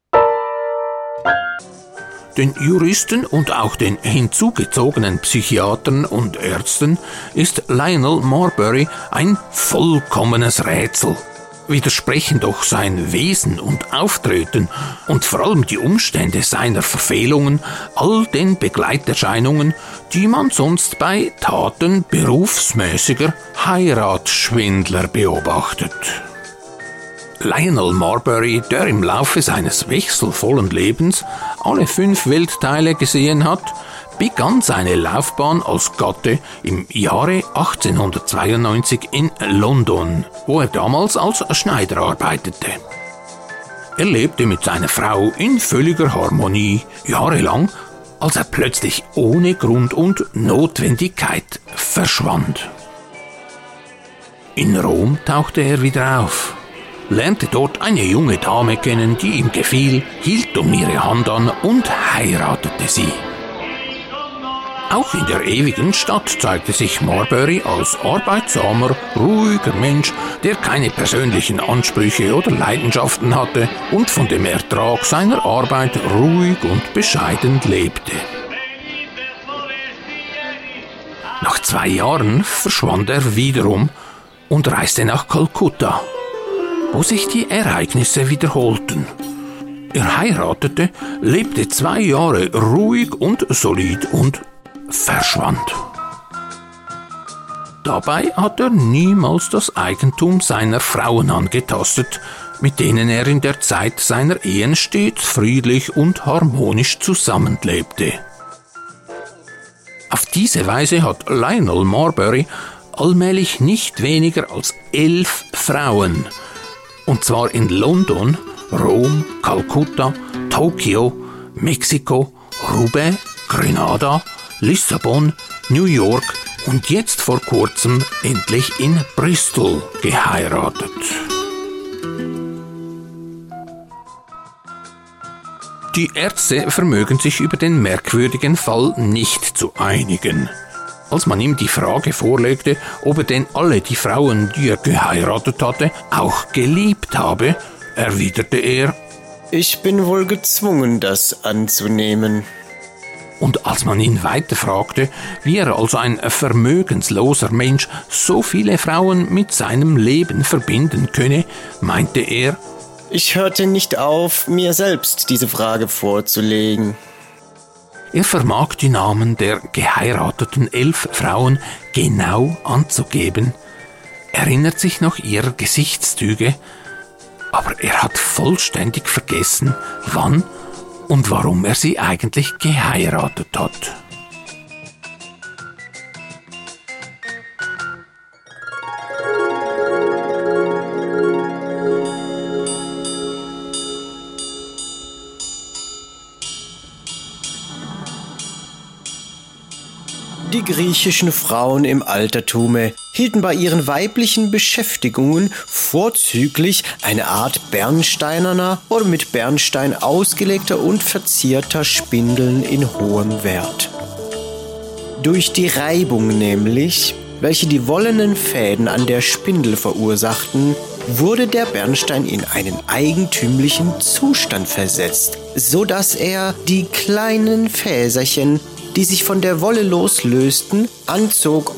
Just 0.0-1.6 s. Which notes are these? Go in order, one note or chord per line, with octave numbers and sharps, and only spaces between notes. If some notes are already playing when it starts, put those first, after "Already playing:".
A#4 D5 A5 B5 E6
F5 F6 G6 G#6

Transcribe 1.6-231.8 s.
Den Juristen und auch den hinzugezogenen Psychiatern und Ärzten ist Lionel Marbury ein vollkommenes Rätsel. Widersprechen doch sein Wesen und Auftreten und vor allem die Umstände seiner Verfehlungen all den Begleiterscheinungen, die man sonst bei Taten berufsmäßiger Heiratsschwindler beobachtet. Lionel Marbury, der im Laufe seines wechselvollen Lebens alle fünf Weltteile gesehen hat, begann seine Laufbahn als Gatte im Jahre 1892 in London, wo er damals als Schneider arbeitete. Er lebte mit seiner Frau in völliger Harmonie jahrelang, als er plötzlich ohne Grund und Notwendigkeit verschwand. In Rom tauchte er wieder auf lernte dort eine junge Dame kennen, die ihm gefiel, hielt um ihre Hand an und heiratete sie. Auch in der ewigen Stadt zeigte sich Marbury als arbeitsamer, ruhiger Mensch, der keine persönlichen Ansprüche oder Leidenschaften hatte und von dem Ertrag seiner Arbeit ruhig und bescheiden lebte. Nach zwei Jahren verschwand er wiederum und reiste nach Kalkutta, wo sich die Ereignisse wiederholten. Er heiratete, lebte zwei Jahre ruhig und solid und verschwand. Dabei hat er niemals das Eigentum seiner Frauen angetastet, mit denen er in der Zeit seiner Ehen stets friedlich und harmonisch zusammenlebte. Auf diese Weise hat Lionel Marbury allmählich nicht weniger als elf Frauen und zwar in London, Rom, Kalkutta, Tokio, Mexiko, Roubaix, Grenada, Lissabon, New York und jetzt vor kurzem endlich in Bristol geheiratet. Die Ärzte vermögen sich über den merkwürdigen Fall nicht zu einigen. Als man ihm die Frage vorlegte, ob er denn alle die Frauen, die er geheiratet hatte, auch geliebt habe, erwiderte er, ich bin wohl gezwungen, das anzunehmen. Und als man ihn weiter fragte, wie er als ein vermögensloser Mensch so viele Frauen mit seinem Leben verbinden könne, meinte er, ich hörte nicht auf, mir selbst diese Frage vorzulegen. Er vermag die Namen der geheirateten elf Frauen genau anzugeben, erinnert sich noch ihrer Gesichtszüge, aber er hat vollständig vergessen, wann und warum er sie eigentlich geheiratet hat. Die griechischen Frauen im Altertume hielten bei ihren weiblichen Beschäftigungen vorzüglich eine Art bernsteinerner oder mit Bernstein ausgelegter und verzierter Spindeln in hohem Wert. Durch die Reibung nämlich, welche die wollenen Fäden an der Spindel verursachten, wurde der Bernstein in einen eigentümlichen Zustand versetzt, so dass er die kleinen Fäserchen die sich von der Wolle loslösten, anzog